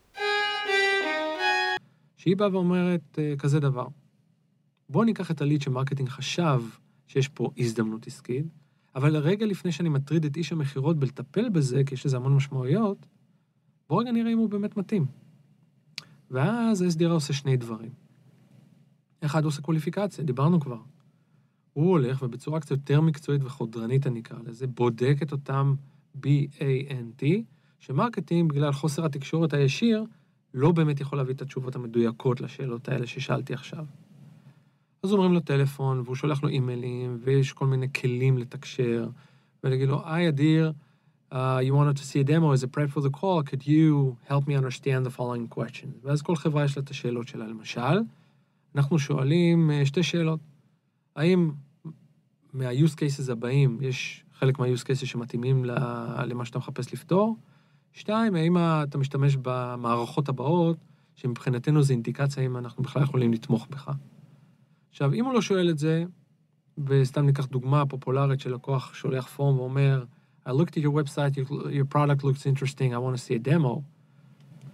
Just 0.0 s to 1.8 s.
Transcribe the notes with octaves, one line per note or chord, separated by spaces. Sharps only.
G#4 G5
G4 G5
D#4
F#4 G#5